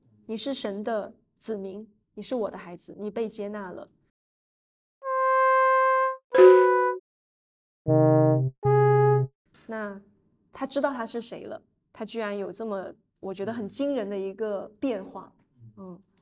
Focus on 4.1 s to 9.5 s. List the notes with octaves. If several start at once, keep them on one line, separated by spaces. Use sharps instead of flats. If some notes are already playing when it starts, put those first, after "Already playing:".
C5
F#4 B4 C5
C3 D#3
C3 G#4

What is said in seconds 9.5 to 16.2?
那他知道他是谁了，他居然有这么我觉得很惊人的一个变化。嗯，